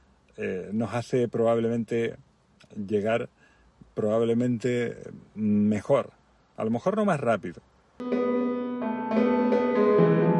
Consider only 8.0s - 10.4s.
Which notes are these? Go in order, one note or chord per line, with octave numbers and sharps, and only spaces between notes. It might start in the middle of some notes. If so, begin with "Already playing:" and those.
Already playing: B3
B3
A3
A3
B3
B3
G#3
E3
F3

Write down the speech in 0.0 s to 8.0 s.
eh, nos hace probablemente llegar probablemente mejor. A lo mejor no más rápido.